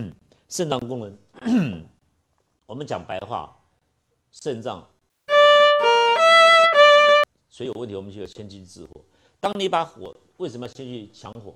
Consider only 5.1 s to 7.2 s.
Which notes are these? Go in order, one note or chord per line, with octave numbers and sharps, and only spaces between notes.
D5
A#4
E5
D5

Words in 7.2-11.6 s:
所以有问题，我们就要先去治火。当你把火为什么要先去强火？